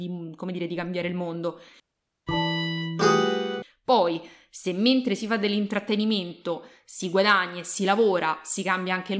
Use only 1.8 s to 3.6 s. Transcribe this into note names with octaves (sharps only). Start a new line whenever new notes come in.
E3 D5 A5 B5 D6
G3 A3 F4 F#4 G#4 B4 F#5